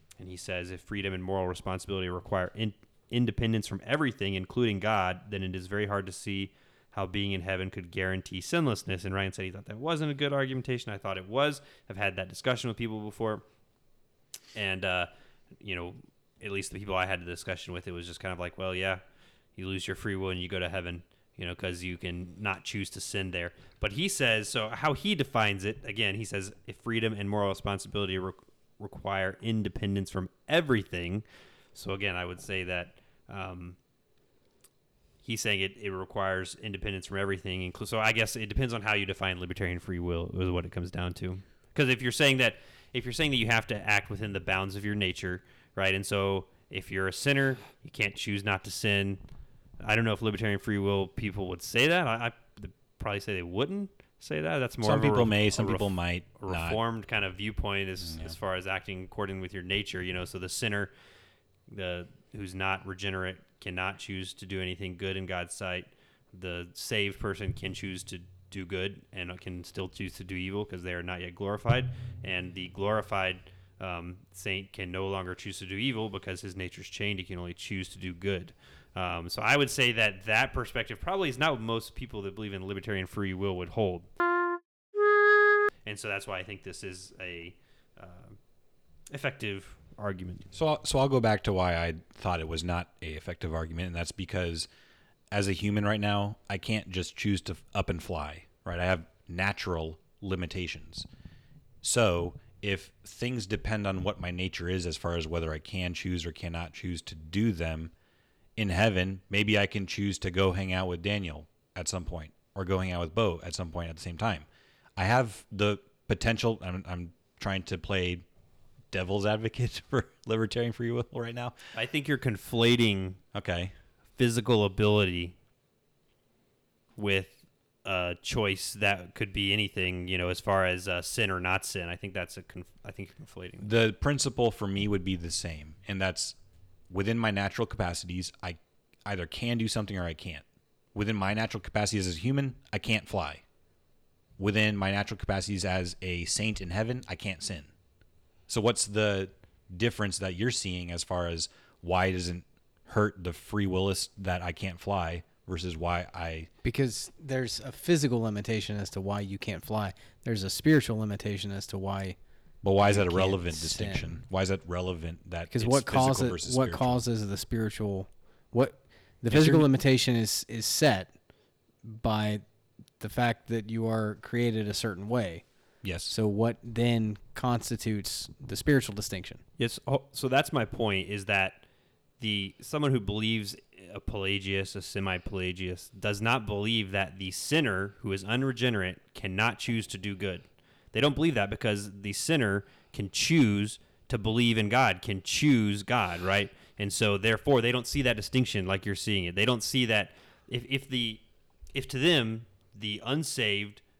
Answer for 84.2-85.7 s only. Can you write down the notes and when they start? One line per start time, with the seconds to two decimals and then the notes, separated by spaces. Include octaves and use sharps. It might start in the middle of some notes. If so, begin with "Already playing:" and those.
Already playing: F4
84.95 G#4